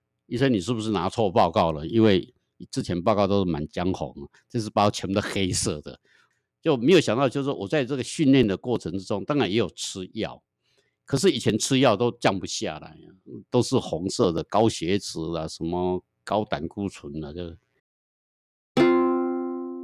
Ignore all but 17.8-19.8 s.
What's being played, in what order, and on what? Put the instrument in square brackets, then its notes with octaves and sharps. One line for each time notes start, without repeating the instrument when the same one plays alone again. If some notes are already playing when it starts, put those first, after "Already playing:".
[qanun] C4 F4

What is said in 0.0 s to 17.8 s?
医生，你是不是拿错报告了？因为之前报告都是满江红，这次包全部都黑色的，就没有想到，就是我在这个训练的过程之中，当然也有吃药，可是以前吃药都降不下来，都是红色的，高血脂啦，什么高胆固醇啦，就